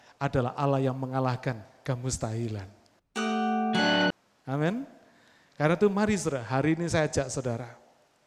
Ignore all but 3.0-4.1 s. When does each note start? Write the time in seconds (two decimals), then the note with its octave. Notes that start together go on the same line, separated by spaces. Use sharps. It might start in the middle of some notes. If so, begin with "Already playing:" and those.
3.16 A3 G4 F#5 D#6
3.75 F#3 D4 G#5 F#6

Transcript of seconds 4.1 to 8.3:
Amin. Karena itu mari saudara, hari ini saya ajak saudara.